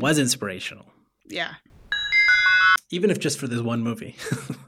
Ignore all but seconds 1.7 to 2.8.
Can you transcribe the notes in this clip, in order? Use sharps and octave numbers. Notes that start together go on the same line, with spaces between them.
G#6
C7
F#6
C#6
E6